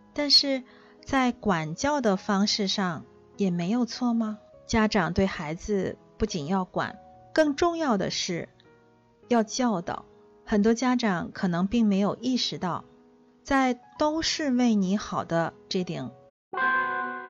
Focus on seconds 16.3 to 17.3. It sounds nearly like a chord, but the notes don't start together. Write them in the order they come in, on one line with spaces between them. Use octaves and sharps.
F#4 C5 B3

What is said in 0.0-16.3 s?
但是在管教的方式上也没有错吗？家长对孩子不仅要管，更重要的是要教导。很多家长可能并没有意识到，在都是为你好的这顶。